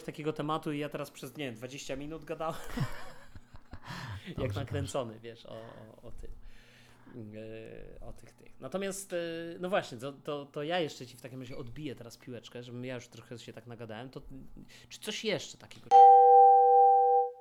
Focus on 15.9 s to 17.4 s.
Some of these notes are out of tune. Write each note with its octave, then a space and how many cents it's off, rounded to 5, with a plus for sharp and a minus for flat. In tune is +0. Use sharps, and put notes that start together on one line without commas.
B4 -15 G5 +5